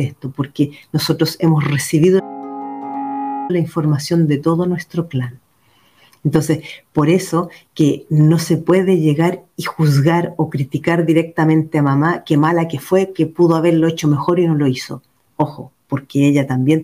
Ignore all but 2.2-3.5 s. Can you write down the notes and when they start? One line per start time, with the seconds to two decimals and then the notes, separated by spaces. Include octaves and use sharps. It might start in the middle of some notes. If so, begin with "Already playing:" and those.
Already playing: C#3 G#3 C4
2.43 G#4
2.61 A#4
2.81 C#3 G3 A#3 G#4
2.94 C#4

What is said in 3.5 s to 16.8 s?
la información de todo nuestro clan. Entonces, por eso que no se puede llegar y juzgar o criticar directamente a mamá qué mala que fue, que pudo haberlo hecho mejor y no lo hizo. Ojo, porque ella también